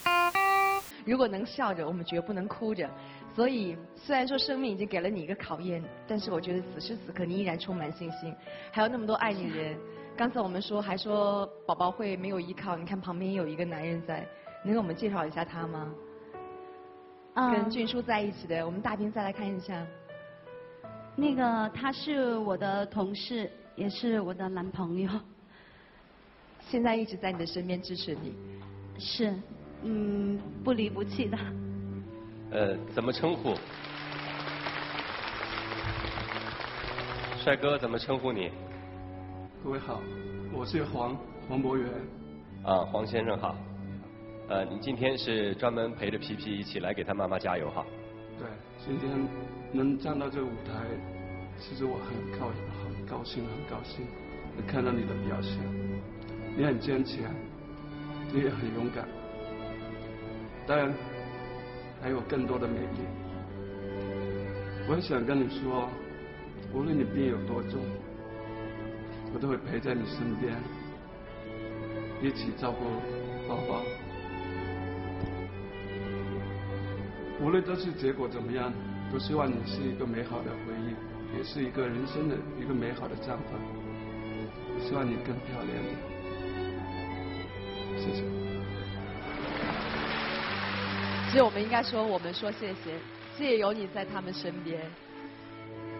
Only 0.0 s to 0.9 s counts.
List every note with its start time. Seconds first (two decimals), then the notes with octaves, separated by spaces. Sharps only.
0.06 F4
0.35 G4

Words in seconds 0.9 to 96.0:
如果能笑着，我们绝不能哭着。所以，虽然说生命已经给了你一个考验，但是我觉得此时此刻你依然充满信心，还有那么多爱你的人。刚才我们说还说宝宝会没有依靠，你看旁边有一个男人在，能给我们介绍一下他吗？啊跟俊叔在一起的，我们大屏再来看一下。那个他是我的同事，也是我的男朋友。现在一直在你的身边支持你。是，嗯，不离不弃的。呃，怎么称呼？帅哥怎么称呼你？各位好，我是黄黄博源。啊，黄先生好。呃，你今天是专门陪着皮皮一起来给他妈妈加油哈？对，今天能站到这个舞台，其实我很高很高兴，很高兴能看到你的表现。你很坚强，你也很勇敢，当然还有更多的美丽。我很想跟你说，无论你病有多重，我都会陪在你身边，一起照顾宝宝。无论这次结果怎么样，都希望你是一个美好的回忆，也是一个人生的一个美好的绽放。希望你更漂亮点，谢谢。其实我们应该说，我们说谢谢，谢谢有你在他们身边。